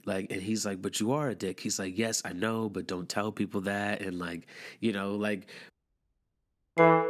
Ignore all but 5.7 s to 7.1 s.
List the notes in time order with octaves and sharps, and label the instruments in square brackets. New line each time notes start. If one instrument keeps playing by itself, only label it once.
[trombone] E3 [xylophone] A4 B4 C7